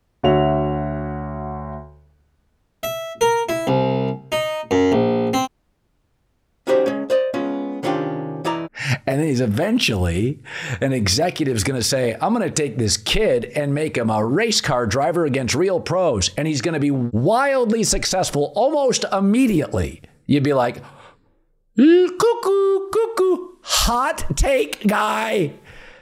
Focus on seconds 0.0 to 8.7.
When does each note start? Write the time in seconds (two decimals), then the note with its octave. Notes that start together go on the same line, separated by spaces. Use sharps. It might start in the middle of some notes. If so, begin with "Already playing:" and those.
0.23 D2 F#4 C#5 E5 F7
2.83 E5
3.21 A#4
3.49 E4
3.67 C2
4.32 D#4
4.71 F#2
4.92 A#1
5.33 C4
6.67 C#4 D#4 F#4 G4 C5 D5
6.86 G#3 C#4
7.10 C5 D5 D#5
7.34 G#3 B3 C#4 F4
7.83 C3 D#3 C#4 D4 F4 G4
8.45 E3 E4 D5 D#5 A#5